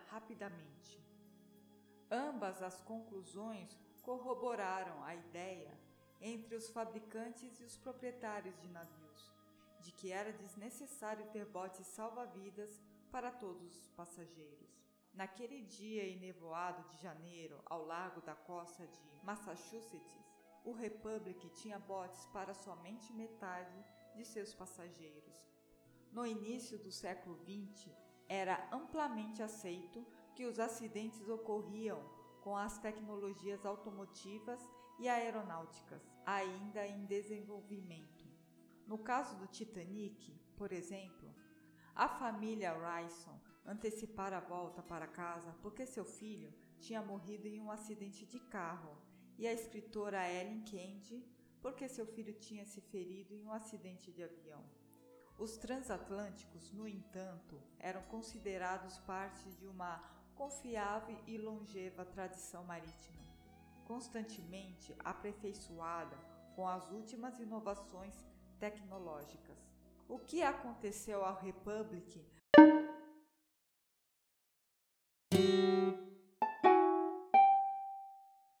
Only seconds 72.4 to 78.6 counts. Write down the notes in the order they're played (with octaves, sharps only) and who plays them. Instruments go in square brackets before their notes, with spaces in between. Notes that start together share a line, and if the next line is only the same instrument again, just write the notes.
[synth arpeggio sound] D#4 D5
[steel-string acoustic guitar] G3 F#4
[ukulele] A5
E4 F#4 F#5 G#5
G5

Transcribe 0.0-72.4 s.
rapidamente. Ambas as conclusões corroboraram a ideia entre os fabricantes e os proprietários de navios de que era desnecessário ter botes salva-vidas para todos os passageiros. Naquele dia enevoado de janeiro, ao largo da costa de Massachusetts, o Republic tinha botes para somente metade de seus passageiros. No início do século XX, era amplamente aceito que os acidentes ocorriam com as tecnologias automotivas e aeronáuticas ainda em desenvolvimento. No caso do Titanic, por exemplo, a família Ryson antecipara a volta para casa porque seu filho tinha morrido em um acidente de carro e a escritora Ellen Candy porque seu filho tinha se ferido em um acidente de avião. Os transatlânticos, no entanto, eram considerados parte de uma confiável e longeva tradição marítima. constantemente aperfeiçoada com as últimas inovações tecnológicas. O que aconteceu ao Republic